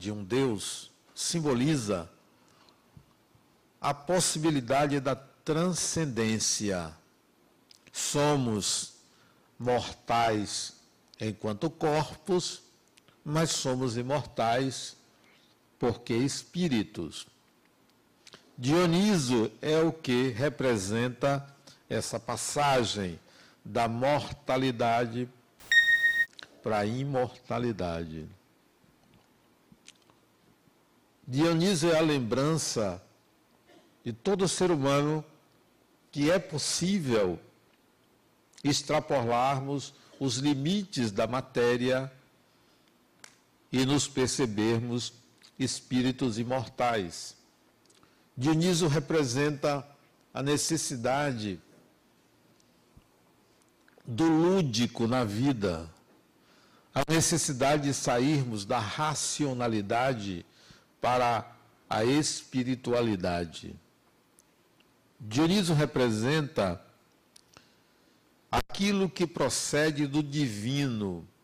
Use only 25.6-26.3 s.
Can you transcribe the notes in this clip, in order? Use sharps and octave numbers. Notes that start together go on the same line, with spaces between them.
A#6